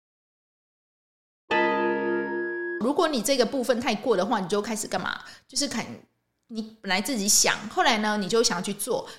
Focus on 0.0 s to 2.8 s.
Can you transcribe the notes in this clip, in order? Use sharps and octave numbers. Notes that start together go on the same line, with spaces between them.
C#2 F4 A#4 D#5 A5 B5 G#6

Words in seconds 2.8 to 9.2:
如果你这个部分太过的话，你就开始干嘛？就是看。你本来自己想，后来呢，你就想要去做。